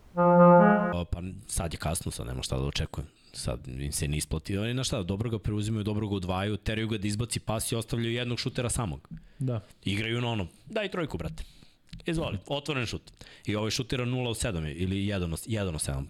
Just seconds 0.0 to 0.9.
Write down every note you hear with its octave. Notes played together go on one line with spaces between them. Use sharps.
F3
F3
G#3